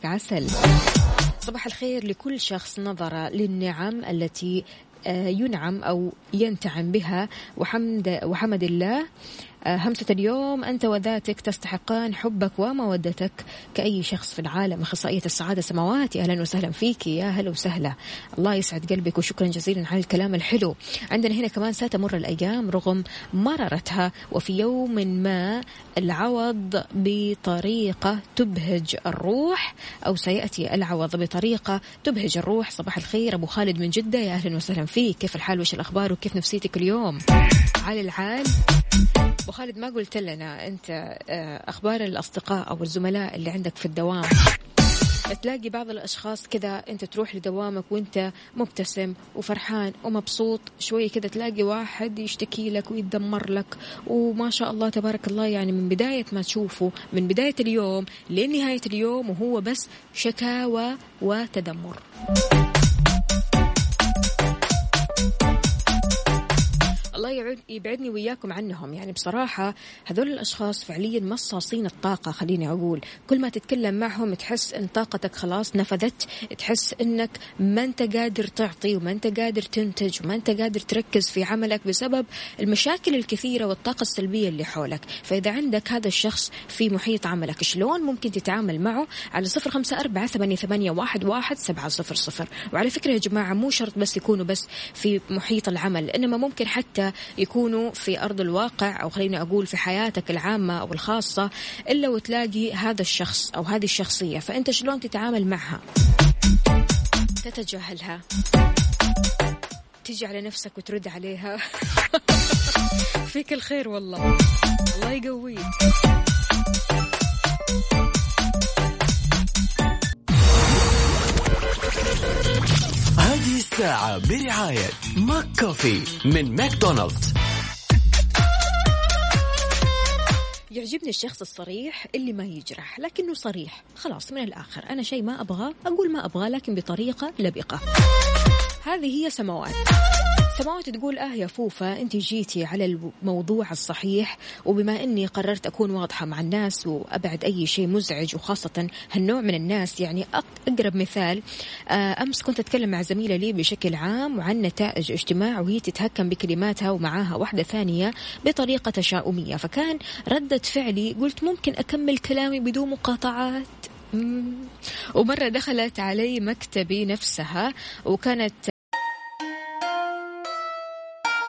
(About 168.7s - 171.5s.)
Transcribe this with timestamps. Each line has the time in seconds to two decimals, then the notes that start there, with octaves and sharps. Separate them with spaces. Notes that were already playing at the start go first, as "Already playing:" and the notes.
168.93 A#5
169.40 D#4
169.81 F4
170.45 E5
171.25 A#4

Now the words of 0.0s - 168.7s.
عسل. صباح الخير لكل شخص نظر للنعم التي آه، ينعم أو ينتعم بها. وحمد, وحمد الله. همسة اليوم أنت وذاتك تستحقان حبك ومودتك كأي شخص في العالم. أخصائية السعادة سماواتي أهلا وسهلا فيك يا هلا وسهلا. الله يسعد قلبك وشكرا جزيلا على الكلام الحلو. عندنا هنا كمان ستمر الأيام رغم مررتها. وفي يوم ما العوض بطريقة تبهج الروح أو سيأتي العوض بطريقة تبهج الروح. صباح الخير أبو خالد من جدة. يا أهلا وسهلا فيك. كيف الحال؟ وش الأخبار؟ وكيف نفسيتك اليوم؟ على العال. أبو خالد ما قلت لنا أنت آه، أخبار الأصدقاء أو الزملاء اللي عندك في الدوام. تلاقي بعض الأشخاص كذا أنت تروح لدوامك وأنت مبتسم وفرحان ومبسوط. شوي كذا تلاقي واحد يشتكي لك ويتدمر لك. وما شاء الله تبارك الله يعني من بداية ما تشوفه من بداية اليوم لنهاية اليوم وهو بس شكاوى وتدمر. الله يبعدني وياكم عنهم. يعني بصراحة هذول الأشخاص فعليا مصاصين الطاقة خليني أقول. كل ما تتكلم معهم تحس أن طاقتك خلاص نفذت تحس أنك ما أنت قادر تعطي وما أنت قادر تنتج وما أنت قادر تركز في عملك بسبب المشاكل الكثيرة والطاقة السلبية اللي حولك. فإذا عندك هذا الشخص في محيط عملك شلون ممكن تتعامل معه؟ على صفر خمسة أربعة ثمانية, واحد سبعة صفر صفر. وعلى فكرة يا جماعة مو شرط بس يكونوا بس في محيط العمل إنما ممكن حتى يكونوا في أرض الواقع أو خليني أقول في حياتك العامة أو الخاصة إلا وتلاقي هذا الشخص أو هذه الشخصية. فأنت شلون تتعامل معها؟ تتجاهلها. تيجي على نفسك وترد عليها. فيك الخير والله. الله يقويك. هذه الساعة برعاية McCoffee من ماكدونالدز. يعجبني الشخص الصريح اللي ما يجرح لكنه صريح. خلاص من الآخر أنا شيء ما أبغاه أقول ما أبغاه لكن بطريقة لبقة. هذه هي سماوات سماوات تقول آه يا فوفا أنت جيتي على الموضوع الصحيح وبما إني قررت أكون واضحة مع الناس وأبعد أي شيء مزعج وخاصة هالنوع من الناس يعني أقرب مثال آه، أمس كنت أتكلم مع زميلة لي بشكل عام وعن نتائج اجتماع وهي تتهكم بكلماتها ومعاها واحدة ثانية بطريقة تشاؤمية فكان ردة فعلي قلت ممكن أكمل كلامي بدون مقاطعات. ومرة دخلت علي مكتبي نفسها وكانت